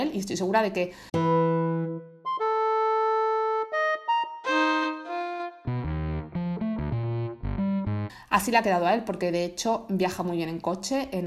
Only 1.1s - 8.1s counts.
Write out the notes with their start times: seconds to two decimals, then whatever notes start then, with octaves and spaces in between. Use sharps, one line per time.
1.14 E3
2.26 C6
2.40 A4
3.73 D#5
4.08 A#5
4.45 D#4 C5
5.06 F4
5.67 B2
5.84 D#2
6.35 F3
6.61 A3
6.79 D2
6.92 A#2
7.43 G1
7.58 G3
7.86 G#2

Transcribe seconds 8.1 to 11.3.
así le ha quedado a él porque de hecho viaja muy bien en coche, en